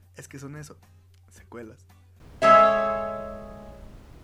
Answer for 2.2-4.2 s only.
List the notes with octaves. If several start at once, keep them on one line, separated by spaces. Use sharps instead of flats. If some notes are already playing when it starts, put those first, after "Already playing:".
G#3 A4 C#5 E5